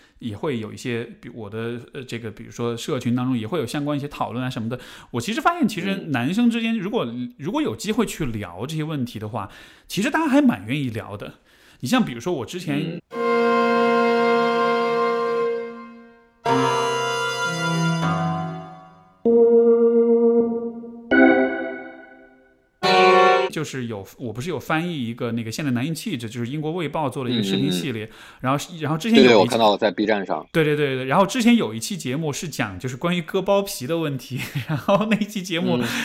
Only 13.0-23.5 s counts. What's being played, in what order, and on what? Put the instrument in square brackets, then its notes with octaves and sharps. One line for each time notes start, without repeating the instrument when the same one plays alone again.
[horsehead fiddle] A#3 C5
[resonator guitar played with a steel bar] C3 A#3 [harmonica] B4 F5 B5
[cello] E3
[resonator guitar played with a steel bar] F#2
[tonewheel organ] A#3
C4 E4 G4 F#5
[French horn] F#3 [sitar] G3 [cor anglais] F#4 [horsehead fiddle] A#4 C5